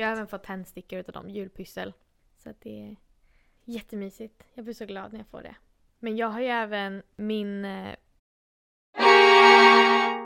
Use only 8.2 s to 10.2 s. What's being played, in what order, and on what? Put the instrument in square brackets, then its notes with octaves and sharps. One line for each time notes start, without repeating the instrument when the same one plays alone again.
[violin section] A#3 G4 G#4 A#5 C#6